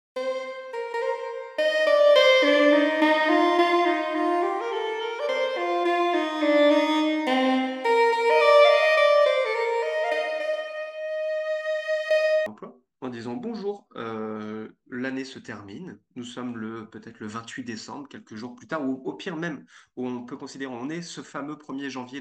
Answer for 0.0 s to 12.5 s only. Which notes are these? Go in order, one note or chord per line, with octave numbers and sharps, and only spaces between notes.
C5
A#4
A#4
C5
D#5
D5
C5
D4
D#4
D#4
F4
F4
D#4
F4
G4
A#4
A4
A#4
D5
C5
F4
F4
D#4
D4
D#4
C4
A#4
A#4
D#5
D5
F5
D#5
D5
C5
A4
A#4
D#5
F5
D#5
D#5
D#5